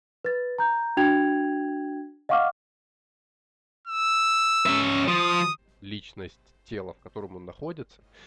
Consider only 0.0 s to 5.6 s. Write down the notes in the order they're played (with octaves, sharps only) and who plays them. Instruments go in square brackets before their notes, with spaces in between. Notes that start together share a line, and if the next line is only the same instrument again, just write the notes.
[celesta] B4 A6
A#5 G6
D4 F#4 G5 G#6 F7
D#5 F5 F#5 C#6 D6 F6
[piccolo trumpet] E6
[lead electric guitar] C#4 E5
[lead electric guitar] F3 [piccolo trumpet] D#6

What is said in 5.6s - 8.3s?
личность тела, в котором он находится,